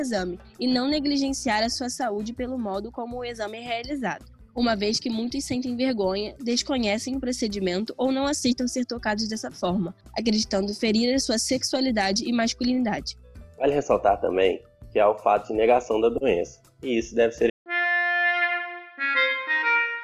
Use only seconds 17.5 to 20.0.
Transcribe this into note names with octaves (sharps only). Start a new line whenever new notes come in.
F4
C#4
C5
D#4
A#4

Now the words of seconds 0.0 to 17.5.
exame e não negligenciar a sua saúde pelo modo como o exame é realizado, uma vez que muitos sentem vergonha, desconhecem o procedimento ou não aceitam ser tocados dessa forma, acreditando ferir a sua sexualidade e masculinidade. Vale ressaltar também que há o fato de negação da doença, e isso deve ser